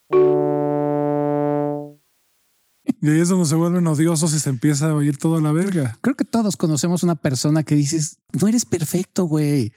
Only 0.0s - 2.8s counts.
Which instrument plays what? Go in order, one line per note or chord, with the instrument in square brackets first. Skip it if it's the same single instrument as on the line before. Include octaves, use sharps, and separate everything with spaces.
[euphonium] D3 [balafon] F#4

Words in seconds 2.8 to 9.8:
Y ahí es donde se vuelven odiosos y se empieza a oír toda la verga. Creo que todos conocemos una persona que dices, no eres perfecto, güey.